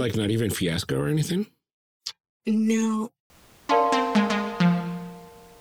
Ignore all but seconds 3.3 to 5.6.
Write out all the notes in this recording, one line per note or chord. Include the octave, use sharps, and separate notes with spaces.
C#4 A#4 D5 F5 A5 C6
C4
G#3
G#3
F3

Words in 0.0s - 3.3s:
like not even Fiasco or anything? no,